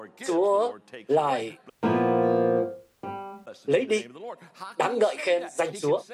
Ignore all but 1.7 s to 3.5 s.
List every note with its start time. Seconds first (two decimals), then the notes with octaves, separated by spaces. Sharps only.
1.83 A#2 F3 A#3 B3 E4
3.03 G3